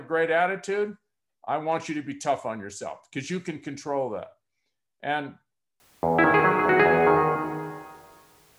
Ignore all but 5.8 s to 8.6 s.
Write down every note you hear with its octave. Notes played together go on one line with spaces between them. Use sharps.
E2
E4
D#3
G#4
F#3
G#4
E2 F#4
G#4
E2
D#3